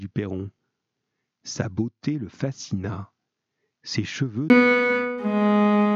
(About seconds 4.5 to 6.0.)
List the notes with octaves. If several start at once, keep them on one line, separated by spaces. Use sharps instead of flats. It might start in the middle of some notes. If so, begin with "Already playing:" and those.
Already playing: B3
G#3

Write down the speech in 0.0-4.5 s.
du perron. Sa beauté le fascina, ses cheveux